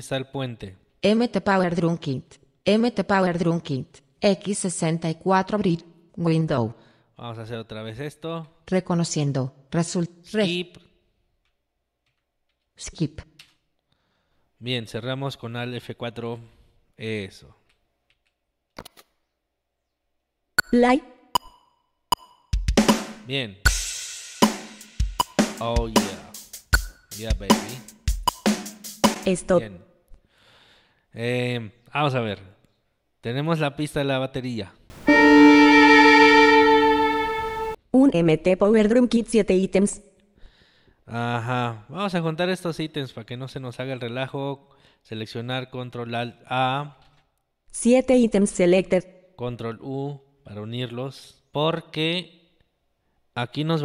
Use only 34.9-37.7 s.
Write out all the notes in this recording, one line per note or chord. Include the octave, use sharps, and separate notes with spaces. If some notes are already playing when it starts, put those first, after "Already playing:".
D4 A4 A#4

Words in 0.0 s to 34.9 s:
está el puente. MT Power Drum Kit. MT Power Drum Kit. X64 Bridge. Window. Vamos a hacer otra vez esto. Reconociendo. Result. re- Skip. skip. Bien, cerramos con Alt F4. Eso. Light. Bien. Oh yeah. Yeah, baby. Stop. Bien. Eh, vamos a ver. Tenemos la pista de la batería.